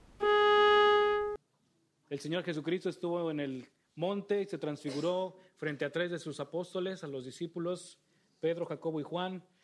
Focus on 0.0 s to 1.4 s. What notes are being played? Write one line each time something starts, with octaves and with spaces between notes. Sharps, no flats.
G#4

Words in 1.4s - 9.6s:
El Señor Jesucristo estuvo en el monte, se transfiguró frente a tres de sus apóstoles, a los discípulos, Pedro, Jacobo y Juan.